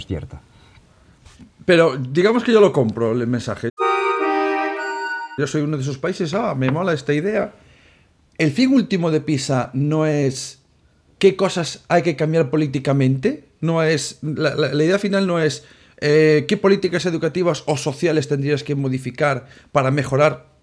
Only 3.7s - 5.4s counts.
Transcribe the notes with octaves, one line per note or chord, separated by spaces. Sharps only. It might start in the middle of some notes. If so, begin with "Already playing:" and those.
F#4 G4 A#4 D#6
D#4 E4 G4
A#5 F#6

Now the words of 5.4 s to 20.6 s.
Yo soy uno de esos países, ah, me mola esta idea. El fin último de PISA no es qué cosas hay que cambiar políticamente, no es la, idea final no es eh, qué políticas educativas o sociales tendrías que modificar para mejorar